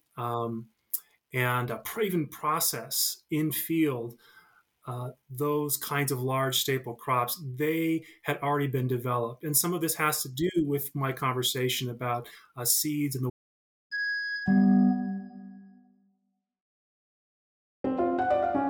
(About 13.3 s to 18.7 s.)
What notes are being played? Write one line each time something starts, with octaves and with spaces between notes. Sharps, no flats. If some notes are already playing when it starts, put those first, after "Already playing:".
G#6
G3 B3
C4
F4
F#5
D5
F5
C#4